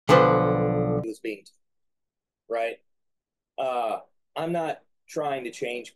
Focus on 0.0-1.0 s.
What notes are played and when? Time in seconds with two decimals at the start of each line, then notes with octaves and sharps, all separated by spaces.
0.09 B1 D3 F3 B4 C5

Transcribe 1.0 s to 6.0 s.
was being told, right? Uh, I'm not trying to change